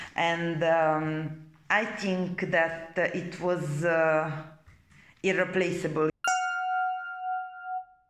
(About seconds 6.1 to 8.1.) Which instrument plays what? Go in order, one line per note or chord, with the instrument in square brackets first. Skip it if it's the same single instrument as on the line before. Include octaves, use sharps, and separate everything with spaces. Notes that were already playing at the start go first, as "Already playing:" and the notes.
[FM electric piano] F#5 F6